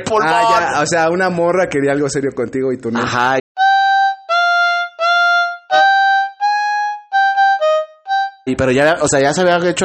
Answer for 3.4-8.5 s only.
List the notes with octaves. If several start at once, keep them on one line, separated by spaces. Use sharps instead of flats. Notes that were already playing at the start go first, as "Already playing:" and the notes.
G5
F5
F5
D#5 G5
G#5
G5
G5
D#5
G5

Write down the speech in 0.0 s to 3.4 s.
pulmón. ah, ya, o sea, una morra quería algo serio contigo y tú no. Ajá,